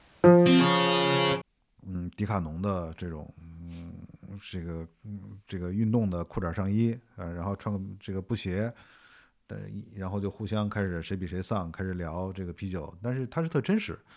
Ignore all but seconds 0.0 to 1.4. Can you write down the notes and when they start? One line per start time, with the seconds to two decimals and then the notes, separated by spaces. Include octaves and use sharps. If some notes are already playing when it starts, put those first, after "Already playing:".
0.24 F3
0.46 C4
0.59 G#4 C#5